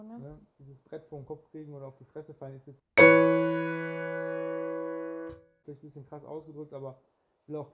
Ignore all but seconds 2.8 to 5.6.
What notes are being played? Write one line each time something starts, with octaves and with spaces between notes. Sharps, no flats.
E3 B4 C#5 C#7